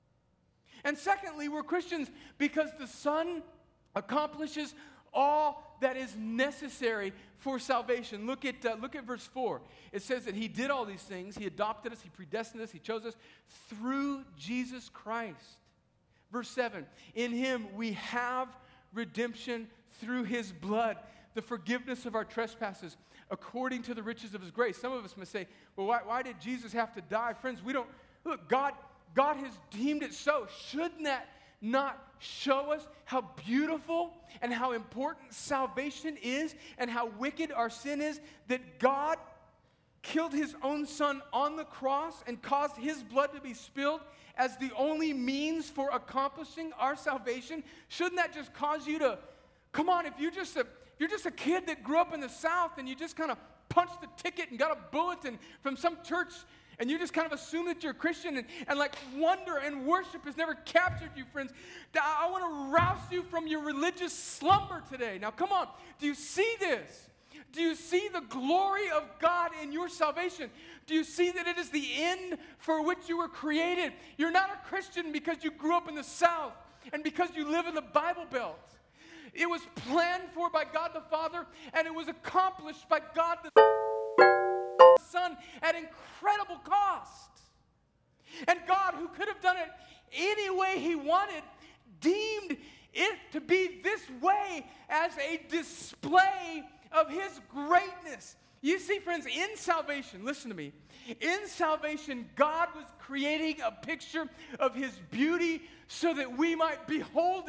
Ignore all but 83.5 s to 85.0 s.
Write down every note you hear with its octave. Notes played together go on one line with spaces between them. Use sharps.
A4 C#5 E5 A5
F#4 B4 D5 G5
C5 E5 A5 C6